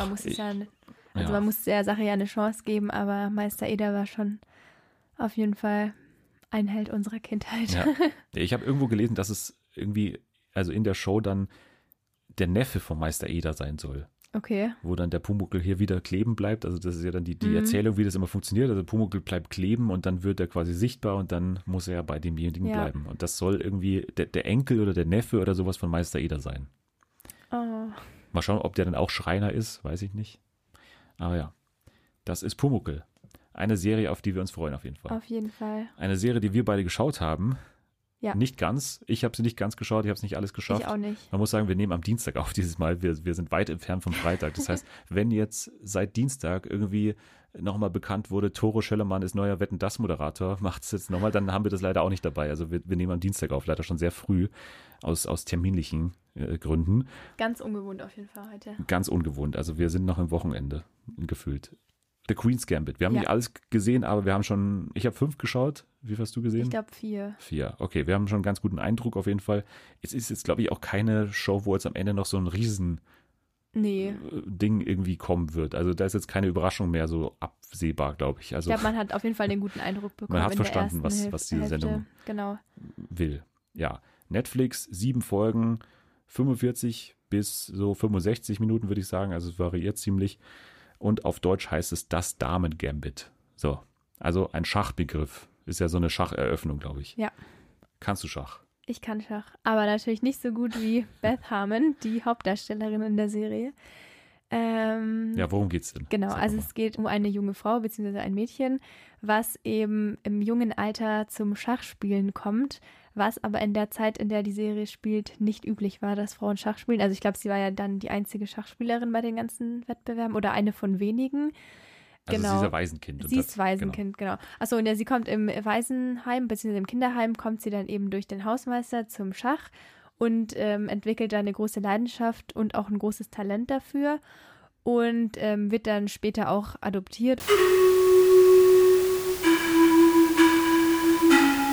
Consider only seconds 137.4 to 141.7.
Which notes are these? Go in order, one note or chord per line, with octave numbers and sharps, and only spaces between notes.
G#4
F#4
E4
E4
C#4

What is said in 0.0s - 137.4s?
man muss es ja, also ja. man muss der Sache ja eine Chance geben, aber Meister Eder war schon auf jeden Fall ein Held unserer Kindheit. Ja. Ich habe irgendwo gelesen, dass es irgendwie, also in der Show dann der Neffe vom Meister Eder sein soll, Okay. wo dann der Pumuckl hier wieder kleben bleibt. Also das ist ja dann die, die Mhm. Erzählung, wie das immer funktioniert. Also Pumuckl bleibt kleben und dann wird er quasi sichtbar und dann muss er ja bei demjenigen Ja. bleiben. Und das soll irgendwie der, der Enkel oder der Neffe oder sowas von Meister Eder sein. Oh, Mal schauen, ob der dann auch Schreiner ist, weiß ich nicht. Aber ja, das ist Pumuckl. Eine Serie, auf die wir uns freuen auf jeden Fall. auf jeden Fall. Eine Serie, die wir beide geschaut haben. Ja. Nicht ganz. Ich habe sie nicht ganz geschaut, ich habe es nicht alles geschafft. Ich auch nicht. Man muss sagen, wir nehmen am Dienstag auf dieses Mal. Wir, wir sind weit entfernt vom Freitag. Das heißt, wenn jetzt seit Dienstag irgendwie nochmal bekannt wurde, Toro Schellermann ist neuer Wetten das Moderator, macht es jetzt nochmal, dann haben wir das leider auch nicht dabei. Also wir, wir nehmen am Dienstag auf, leider schon sehr früh aus, aus terminlichen äh, Gründen. Ganz ungewohnt auf jeden Fall heute. Ganz ungewohnt. Also wir sind noch im Wochenende gefühlt. The Queen's Gambit. Wir haben Ja. nicht alles gesehen, aber wir haben schon, ich habe fünf geschaut. Wie viel hast du gesehen? Ich glaube vier. Vier. Okay, wir haben schon einen ganz guten Eindruck auf jeden Fall. Es ist jetzt, glaube ich, auch keine Show, wo jetzt am Ende noch so ein riesen Nee. äh, Ding irgendwie kommen wird. Also da ist jetzt keine Überraschung mehr so absehbar, glaube ich. Ich Also glaube, man hat auf jeden Fall den guten Eindruck bekommen. hat in der verstanden, was- was diese Hälfte. Sendung- Genau. will. Ja. Netflix, sieben Folgen, 45 bis so 65 Minuten, würde ich sagen. Also es variiert ziemlich. Und auf Deutsch heißt es das Damen-Gambit. So. Also ein Schachbegriff. Ist ja so eine Schacheröffnung, glaube ich. Ja. Kannst du Schach? Ich kann Schach. Aber natürlich nicht so gut wie Beth Harmon, die Hauptdarstellerin in der Serie. Ähm, Ja, worum geht's denn? Genau, Sag also mal. es geht um eine junge Frau bzw. ein Mädchen, was eben im jungen Alter zum Schachspielen kommt, was aber in der Zeit, in der die Serie spielt, nicht üblich war, dass Frauen Schach spielen. Also ich glaube, sie war ja dann die einzige Schachspielerin bei den ganzen Wettbewerben oder eine von wenigen. Also genau. sie ist ja Waisenkind. Sie ist Waisenkind, genau. Achso, und ja, sie kommt im Waisenheim, beziehungsweise im Kinderheim, kommt sie dann eben durch den Hausmeister zum Schach und ähm, entwickelt da eine große Leidenschaft und auch ein großes Talent dafür und ähm, wird dann später auch adoptiert